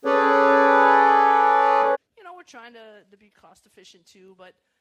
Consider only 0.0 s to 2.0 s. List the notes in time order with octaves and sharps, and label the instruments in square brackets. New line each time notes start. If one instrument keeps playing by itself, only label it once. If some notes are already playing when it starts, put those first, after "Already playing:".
[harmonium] C#4 G#4 A4 B4 C#5 D5